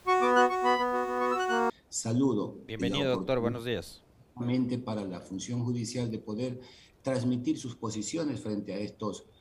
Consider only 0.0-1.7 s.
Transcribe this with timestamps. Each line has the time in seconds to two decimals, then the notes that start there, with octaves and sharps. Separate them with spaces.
0.07 F#4 C#6
0.22 B3 D6
0.36 F#4 F#6
0.50 F#4 C#6
0.63 B3 B5
0.78 B3
0.93 F#4
1.07 B3
1.20 F#4 C#6
1.31 E6
1.35 F#4 F#6
1.49 A#3 F#6